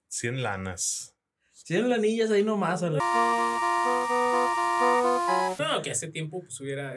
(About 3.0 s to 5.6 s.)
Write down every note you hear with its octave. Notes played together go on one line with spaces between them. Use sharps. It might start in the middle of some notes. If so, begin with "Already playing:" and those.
Already playing: F4 A#5 D6
A#3
F4
F4
B3
B3
F4
F4
B3
F4
F#3 G#5 B5